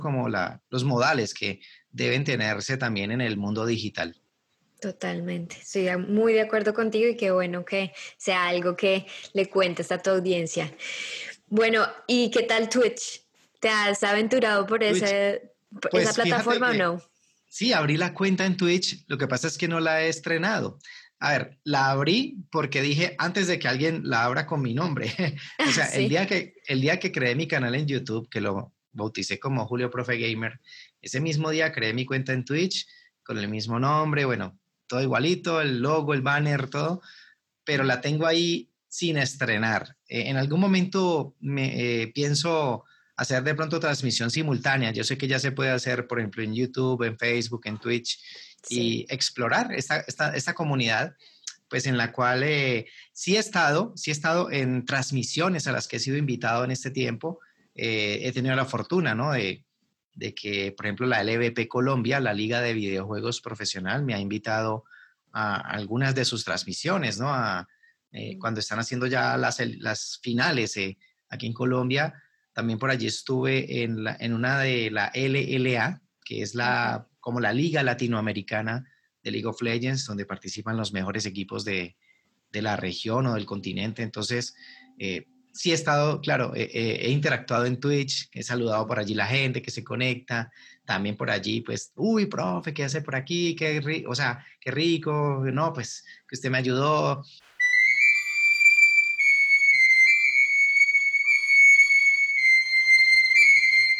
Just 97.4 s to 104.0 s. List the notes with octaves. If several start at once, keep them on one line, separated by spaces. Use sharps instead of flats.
B6
C7
C#7
D7
D7
C#7
C7
C7
D7
C#7
D7
C#7
C7
D7
C#7
C7
C7